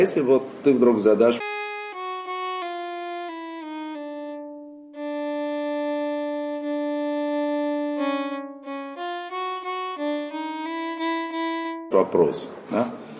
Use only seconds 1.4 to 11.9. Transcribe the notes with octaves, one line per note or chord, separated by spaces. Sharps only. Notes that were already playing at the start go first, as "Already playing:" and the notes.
Already playing: G#4
F#4
F#4
F4
E4
D#4
D4
D4
D4
C#4
C#4
F4
F#4
F#4
D4
D#4
E4
E4
E4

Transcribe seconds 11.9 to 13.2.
вопрос, да?